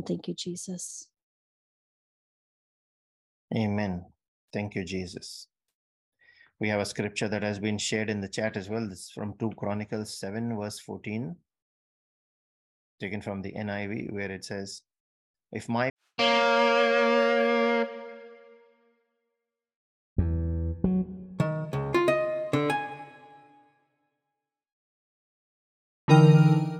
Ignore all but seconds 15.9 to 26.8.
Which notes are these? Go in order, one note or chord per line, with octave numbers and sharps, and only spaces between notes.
A#3 C#5
E2
F#3
D#3
C#2
F4
D#5
D3
G#5
D3 E3 D#4 A#4 G5 F6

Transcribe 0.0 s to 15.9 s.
Thank you, Jesus. Amen. Thank you, Jesus. We have a scripture that has been shared in the chat as well. This is from 2 Chronicles 7, verse 14, taken from the NIV, where it says, If my